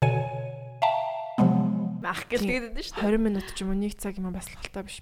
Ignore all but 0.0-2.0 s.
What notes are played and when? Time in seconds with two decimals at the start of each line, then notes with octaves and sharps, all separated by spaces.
0.02 B2 D3 C#5 G#5 D#7
0.82 E5 F5 G5 A5 A#5
1.38 C3 F3 F#3 G#3 B3